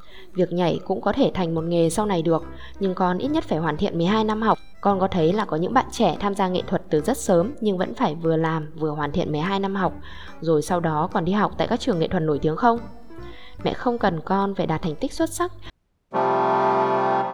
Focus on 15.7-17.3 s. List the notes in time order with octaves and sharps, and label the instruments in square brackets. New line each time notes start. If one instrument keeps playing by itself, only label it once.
[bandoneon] C3 F3 G3 A3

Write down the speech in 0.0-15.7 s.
Việc nhảy cũng có thể thành một nghề sau này được, nhưng con ít nhất phải hoàn thiện 12 năm học. Con có thấy là có những bạn trẻ tham gia nghệ thuật từ rất sớm nhưng vẫn phải vừa làm vừa hoàn thiện 12 năm học, rồi sau đó còn đi học tại các trường nghệ thuật nổi tiếng không? Mẹ không cần con phải đạt thành tích xuất sắc,